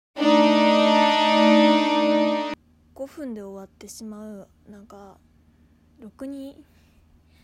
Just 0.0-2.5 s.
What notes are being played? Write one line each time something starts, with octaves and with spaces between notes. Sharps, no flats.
A3 D4 D#4